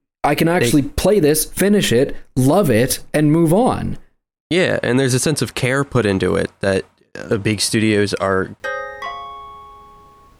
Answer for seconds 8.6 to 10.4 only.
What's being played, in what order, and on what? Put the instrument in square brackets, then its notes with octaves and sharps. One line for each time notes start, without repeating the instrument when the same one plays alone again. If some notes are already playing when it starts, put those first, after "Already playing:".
[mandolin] G#4 G6 [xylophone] C5 C#5 [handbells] A#6
[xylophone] F5 C6 B6 [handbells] C#6